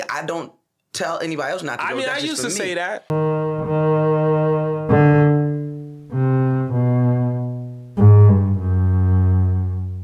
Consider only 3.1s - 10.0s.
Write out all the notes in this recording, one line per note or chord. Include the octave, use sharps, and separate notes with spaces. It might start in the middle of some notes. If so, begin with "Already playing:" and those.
Already playing: D#3
D#3
D3
C3
B2
G#2
G2
F#2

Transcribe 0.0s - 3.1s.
I don't tell anybody else not to I go. mean, That's I used to me. say that.